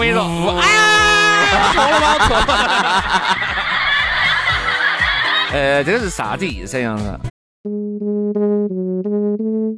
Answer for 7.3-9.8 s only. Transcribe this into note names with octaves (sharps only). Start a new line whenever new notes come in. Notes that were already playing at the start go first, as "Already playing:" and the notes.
G#3
G#3
G#3
F#3
G#3
A3